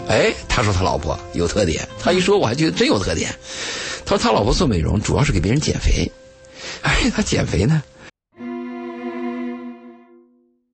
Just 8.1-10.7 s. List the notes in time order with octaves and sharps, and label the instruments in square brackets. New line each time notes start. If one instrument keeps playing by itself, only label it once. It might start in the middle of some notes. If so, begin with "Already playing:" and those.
[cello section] B3 F4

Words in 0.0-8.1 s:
哎，他说他老婆有特点，他一说我还觉得真有特点。他说他老婆做美容主要是给别人减肥，哎，他减肥呢，